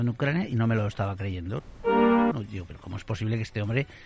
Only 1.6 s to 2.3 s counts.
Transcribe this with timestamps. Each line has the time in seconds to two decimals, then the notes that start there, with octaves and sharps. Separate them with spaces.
1.85 G3 A#3 D4 A#4